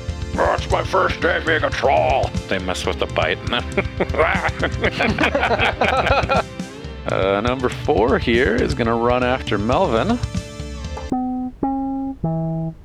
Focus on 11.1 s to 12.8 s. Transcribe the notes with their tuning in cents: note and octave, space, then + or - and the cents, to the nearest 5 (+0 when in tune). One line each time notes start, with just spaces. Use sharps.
B3 +45
C#4 -45
E3 -25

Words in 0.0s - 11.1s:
That's my first day being a troll. They mess with the bite. Uh, number four here is going to run after Melvin.